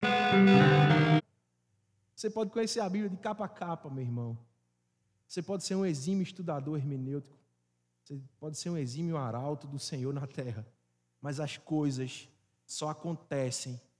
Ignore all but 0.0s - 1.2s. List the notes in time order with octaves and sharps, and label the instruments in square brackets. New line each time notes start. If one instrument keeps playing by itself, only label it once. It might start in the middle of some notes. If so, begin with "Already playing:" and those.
[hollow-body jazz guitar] G#3 [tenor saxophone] B3
[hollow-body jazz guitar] G3
[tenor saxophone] B3
[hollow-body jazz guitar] C#3
[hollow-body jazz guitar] D3 [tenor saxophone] C4
[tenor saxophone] B3
[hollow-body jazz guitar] D#3 [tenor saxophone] A#3